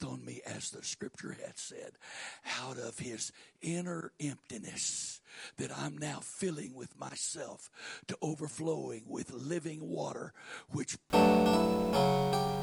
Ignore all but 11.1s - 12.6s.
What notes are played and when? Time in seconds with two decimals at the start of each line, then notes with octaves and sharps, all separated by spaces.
11.13 G2 F#3 A3 D4
11.46 D4
11.53 E4
11.93 C#3 F#3 C#4
12.33 G4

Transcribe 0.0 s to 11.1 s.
on me, as the scripture hath said, out of his inner emptiness that I'm now filling with myself to overflowing with living water, which,